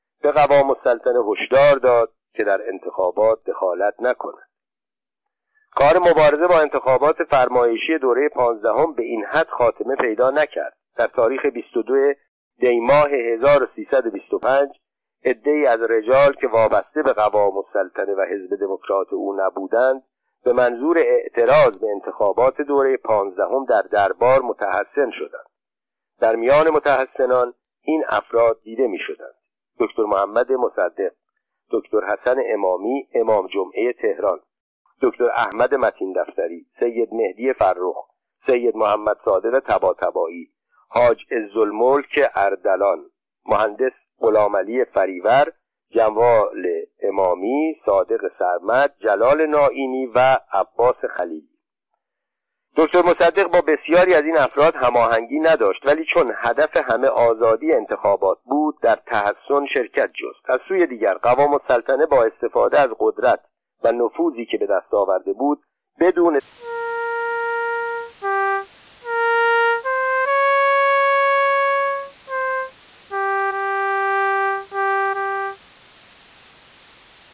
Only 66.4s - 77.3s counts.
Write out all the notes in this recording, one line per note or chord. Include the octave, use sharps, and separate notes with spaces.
A#4
G4
A#4
C5
C#5
C5
G4
G4
G4
G4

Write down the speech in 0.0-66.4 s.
به قوام السلطنه هشدار داد که در انتخابات دخالت نکند. کار مبارزه با انتخابات فرمایشی دوره پانزدهم به این حد خاتمه پیدا نکرد. در تاریخ 22 دی ماه 1325 عدهای از رجال که وابسته به قوام السلطنه و حزب دموکرات او نبودند به منظور اعتراض به انتخابات دوره پانزدهم در دربار متحسن شدند. در میان متحسنان این افراد دیده می شدند دکتر محمد مصدق دکتر حسن امامی امام جمعه تهران دکتر احمد متین دفتری سید مهدی فرخ سید محمد صادق تباتبایی حاج عزالملک اردلان مهندس غلامعلی فریور جوال امامی صادق سرمد جلال نائینی و عباس خلیلی. دکتر مصدق با بسیاری از این افراد هماهنگی نداشت ولی چون هدف همه آزادی انتخابات بود در تحسن شرکت جست. از سوی دیگر قوام السلطنه با استفاده از قدرت و نفوذی که به دست آورده بود بدون